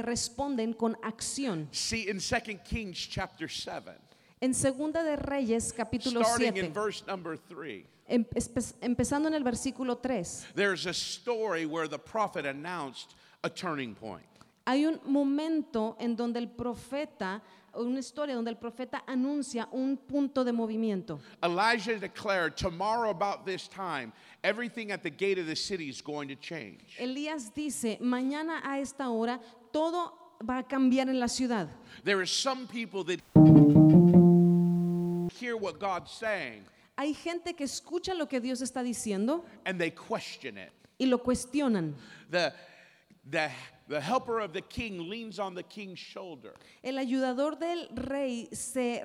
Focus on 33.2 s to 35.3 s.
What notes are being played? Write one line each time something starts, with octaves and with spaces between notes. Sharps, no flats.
D#3
D#3
D3
D#3
F3
F3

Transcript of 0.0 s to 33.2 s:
responden con acción. See, in 2 Kings chapter 7, En Segunda de Reyes, capítulo starting 7, in verse number 3, em- empezando en el versículo 3, there's a story where the prophet announced a turning point. Hay un momento en donde el profeta, una historia donde el profeta anuncia un punto de movimiento. Elijah declared, Tomorrow, about this time, everything at the gate of the city is going to change. Elías dice, mañana a esta hora todo va a cambiar en la ciudad. There are some people that